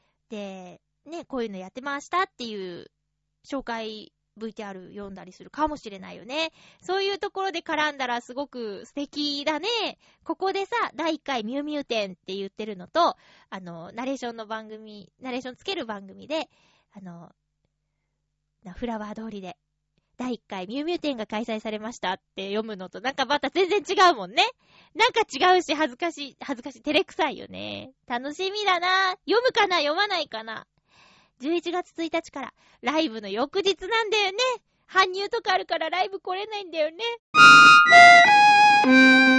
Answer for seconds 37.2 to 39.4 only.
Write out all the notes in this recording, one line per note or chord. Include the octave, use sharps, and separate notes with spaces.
D#6 F6
F5 B6
G#5
C4 G5